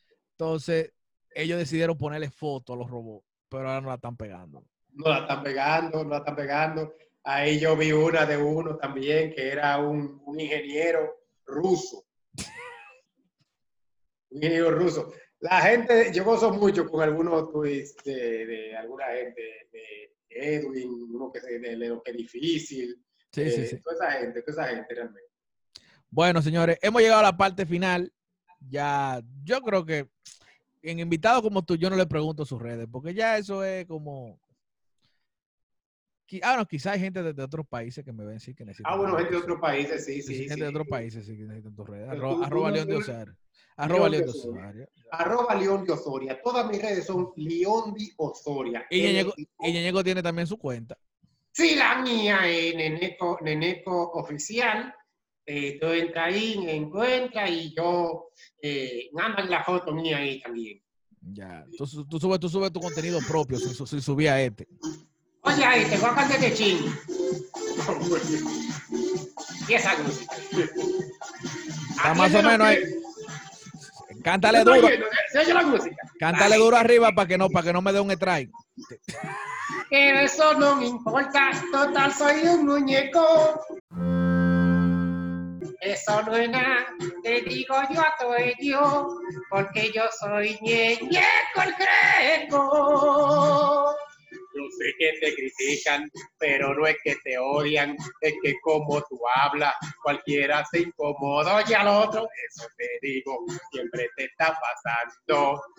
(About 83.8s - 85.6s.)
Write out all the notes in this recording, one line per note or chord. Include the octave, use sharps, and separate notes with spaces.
F2 C4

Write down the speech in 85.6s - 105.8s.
Eso no es nada, te digo yo a todo ello, porque yo soy ñeñeco el greco. Yo sé que te critican, pero no es que te odian, es que como tú hablas, cualquiera se incomoda. Y al otro, eso te digo, siempre te está pasando,